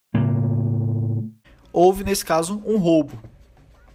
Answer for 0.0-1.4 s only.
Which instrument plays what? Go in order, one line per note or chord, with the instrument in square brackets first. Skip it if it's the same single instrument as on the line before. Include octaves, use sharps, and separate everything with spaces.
[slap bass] A2 C#3 A#3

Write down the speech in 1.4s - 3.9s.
houve nesse caso um roubo.